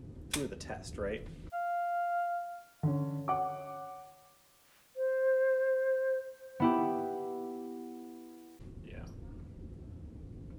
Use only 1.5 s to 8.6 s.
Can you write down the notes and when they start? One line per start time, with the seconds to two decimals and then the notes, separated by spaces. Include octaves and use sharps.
1.53 F5
2.83 D3 C#4
3.28 C#5 F#5 D6
4.96 C5
6.60 B3 E4 G4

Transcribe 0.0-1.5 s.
through the test, right?